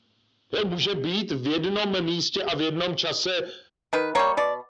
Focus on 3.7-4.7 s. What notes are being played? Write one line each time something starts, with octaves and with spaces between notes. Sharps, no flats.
D#3 B4
G3 A#3 C#5
B2 D5